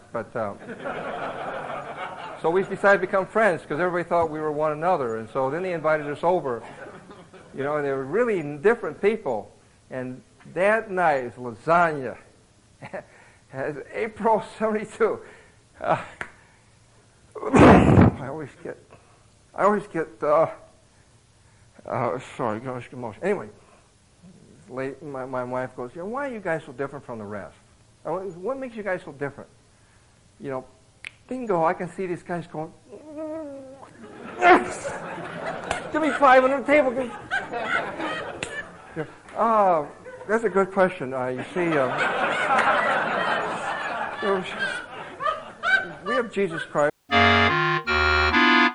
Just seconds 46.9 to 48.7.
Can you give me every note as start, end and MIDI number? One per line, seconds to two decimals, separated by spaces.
47.11 47.47 42
47.11 47.47 58
47.11 47.47 68
47.11 47.47 74
47.11 47.47 77
47.48 47.77 51
47.48 47.77 65
47.87 48.29 39
47.87 48.29 66
47.87 48.29 79
47.87 48.29 89
48.32 48.66 59
48.32 48.66 62
48.32 48.66 64
48.32 48.66 65
48.32 48.66 77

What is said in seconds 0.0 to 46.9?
But um, so we decided to become friends because everybody thought we were one another. And so then they invited us over. You know, and they were really different people. And that night is lasagna. As April 72. Uh, I always get, I always get, uh, uh, sorry, gosh, emotion. Anyway, late, my, my wife goes, you know, why are you guys so different from the rest? What makes you guys so different? You know, bingo, I can see these guys going, give me five on the table. Oh, that's a good question. Uh, you see, uh, we have Jesus Christ.